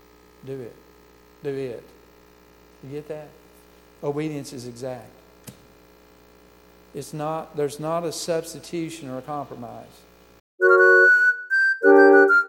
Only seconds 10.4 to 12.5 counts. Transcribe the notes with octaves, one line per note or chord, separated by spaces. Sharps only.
F#4 A#4 C#5 F#6
F6
F#6
G6
D4 G4 A#4 C#5 F#6
G6
F#6
F6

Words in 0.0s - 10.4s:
Do it. Do it. You get that? Obedience is exact. It's not, there's not a substitution or a compromise